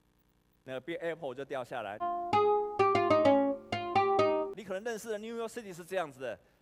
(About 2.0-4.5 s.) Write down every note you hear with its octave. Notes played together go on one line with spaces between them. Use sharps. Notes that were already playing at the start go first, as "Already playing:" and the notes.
Already playing: F4
G#4
G4
F4
D#4
C#4
F4
G4
D#4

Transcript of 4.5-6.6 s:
你可能认识的 New York City 是这样子的，